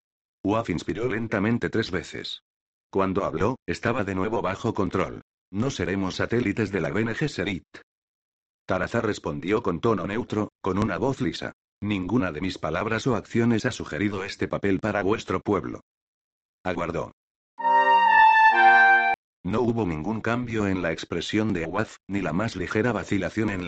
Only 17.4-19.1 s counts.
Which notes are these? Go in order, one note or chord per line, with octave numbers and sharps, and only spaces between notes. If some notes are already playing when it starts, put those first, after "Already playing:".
G3 C4 G4 A#5
A5
A#3 F4 G5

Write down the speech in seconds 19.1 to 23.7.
No hubo ningún cambio en la expresión de Awaz, ni la más ligera vacilación en